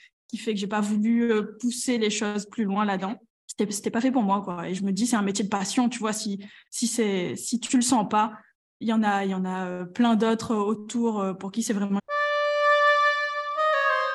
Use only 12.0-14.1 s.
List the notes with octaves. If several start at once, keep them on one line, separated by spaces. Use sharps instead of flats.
D5
D#5
C#5
C5